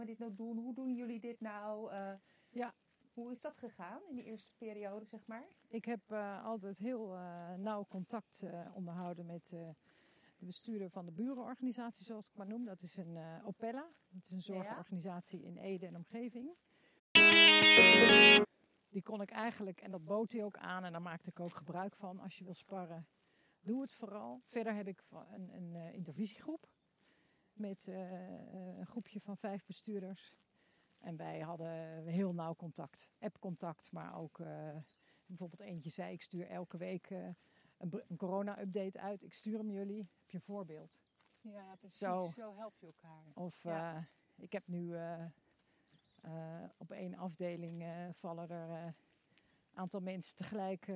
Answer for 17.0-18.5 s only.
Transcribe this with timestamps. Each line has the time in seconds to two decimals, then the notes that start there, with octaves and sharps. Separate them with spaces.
17.16 G#3 E4
17.32 E4
17.48 D#4
17.62 D#4
17.77 F#3 A#3
17.93 G#3
18.01 A#3
18.09 G#3 C#4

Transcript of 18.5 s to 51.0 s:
Die kon ik eigenlijk, en dat bood hij ook aan, en daar maakte ik ook gebruik van. Als je wil sparren, doe het vooral. Verder heb ik een, een intervisiegroep met een groepje van vijf bestuurders. En wij hadden heel nauw contact, app-contact, maar ook eh, bijvoorbeeld eentje zei: Ik stuur elke week eh, een, een corona-update uit. Ik stuur hem jullie. Heb je een voorbeeld? Ja, precies. Zo. Zo help je elkaar. Of Ja. eh, ik heb nu op één afdeling vallen er een aantal mensen tegelijk